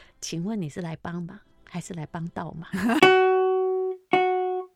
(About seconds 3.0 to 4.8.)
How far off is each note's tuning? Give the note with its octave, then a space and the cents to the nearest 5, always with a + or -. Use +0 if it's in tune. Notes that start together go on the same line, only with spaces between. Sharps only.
F#4 +20
F#4 -10